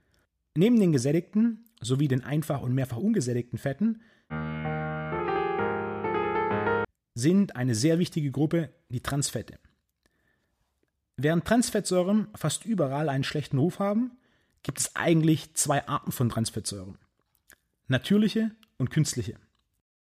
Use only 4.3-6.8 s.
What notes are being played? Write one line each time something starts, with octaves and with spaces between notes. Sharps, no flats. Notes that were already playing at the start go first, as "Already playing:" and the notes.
Already playing: D#2 D#3
D#3
F3 A4
G#4
G4
G#4
G#2 A#4
F3 A4
G#4
A4
A4
G#2
A#4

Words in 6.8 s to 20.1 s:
sind eine sehr wichtige Gruppe die Transfette. Während Transfettsäuren fast überall einen schlechten Ruf haben, gibt es eigentlich zwei Arten von Transfettsäuren. Natürliche und künstliche.